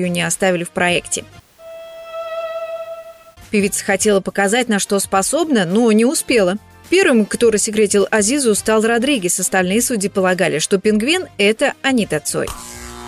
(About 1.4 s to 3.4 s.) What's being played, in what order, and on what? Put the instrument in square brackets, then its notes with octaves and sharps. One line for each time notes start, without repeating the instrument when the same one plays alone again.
[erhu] E5